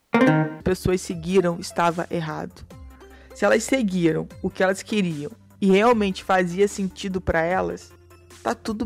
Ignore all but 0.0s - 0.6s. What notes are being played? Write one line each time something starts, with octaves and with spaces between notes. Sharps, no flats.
A#3
C4
D#3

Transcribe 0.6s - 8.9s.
pessoas seguiram estava errado. Se elas seguiram o que elas queriam e realmente fazia sentido para elas, tá tudo